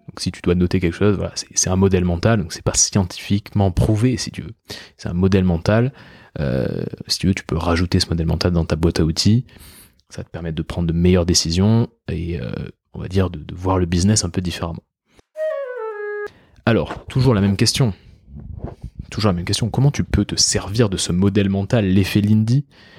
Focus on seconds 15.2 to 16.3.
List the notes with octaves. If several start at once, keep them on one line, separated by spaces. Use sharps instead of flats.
D#5
C#5
B4
A4
G#4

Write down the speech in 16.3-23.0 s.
Alors, toujours la même question. Toujours la même question, comment tu peux te servir de ce modèle mental, l'effet Lindy,